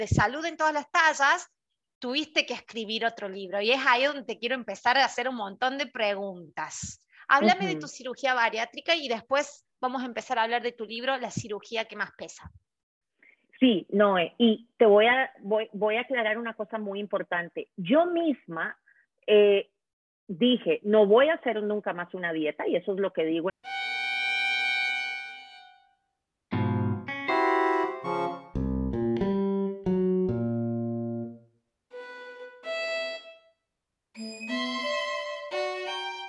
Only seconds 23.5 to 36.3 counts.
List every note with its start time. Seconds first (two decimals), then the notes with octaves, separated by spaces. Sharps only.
23.66 F#5 G5
26.52 G#2 B2 F3
27.08 C#4
27.28 E4 F#4 G4 C5
28.04 C#3 F3 C#6
28.55 C2
28.93 A#2
29.21 G3
29.86 F#3
30.29 A#2
31.93 B4
32.64 E5
34.16 A3 D#7
34.48 B3 E5 C6
34.82 D5
35.51 F#4 D5
35.87 G5 A#5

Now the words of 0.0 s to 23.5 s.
de salud en todas las tallas, tuviste que escribir otro libro. Y es ahí donde te quiero empezar a hacer un montón de preguntas. Háblame de tu cirugía bariátrica y después vamos a empezar a hablar de tu libro, La cirugía que más pesa. Sí, Noé, y te voy a, voy, voy a aclarar una cosa muy importante. Yo misma eh, dije, no voy a hacer nunca más una dieta, y eso es lo que digo